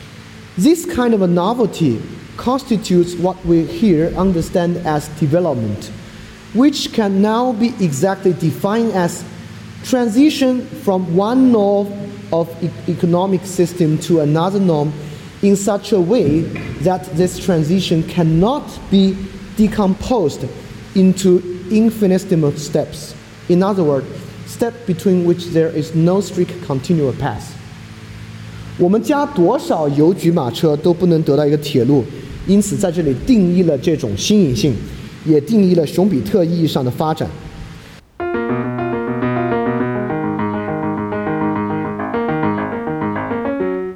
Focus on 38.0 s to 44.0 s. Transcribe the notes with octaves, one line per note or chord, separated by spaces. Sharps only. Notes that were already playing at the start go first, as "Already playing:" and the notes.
F4
A#3
B2
B2
F4
A#3
B2
B2
F4
A#3
B2
B2
G#3
D#3
G#2
G#2
G#3
D#3
G#2
G#2
G#3
D#3
G#2
G#2
D#3
G#2
G#1
A#3
D#3
G#2
G#1
A#3
D#3
G#2
G#1
A#3
C#4
F#3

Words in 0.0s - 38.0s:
This kind of a novelty constitutes what we here understand as development, which can now be exactly defined as transition from one norm of e economic system to another norm in such a way that this transition cannot be decomposed into infinitesimal steps. In other words, steps between which there is no strict continual path. 我们加多少邮局马车都不能得到一个铁路，因此在这里定义了这种新颖性，也定义了熊彼特意义上的发展。